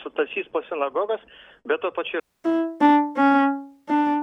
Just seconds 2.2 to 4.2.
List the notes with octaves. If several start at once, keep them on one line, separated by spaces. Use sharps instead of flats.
E4
D4
C#4
D4